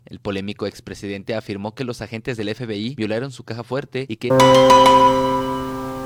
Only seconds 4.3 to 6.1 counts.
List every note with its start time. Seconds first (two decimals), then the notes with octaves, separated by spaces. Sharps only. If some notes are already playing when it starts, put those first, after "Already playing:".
Already playing: C3 C4
4.40 B5
4.54 C6
4.70 B5
4.86 B5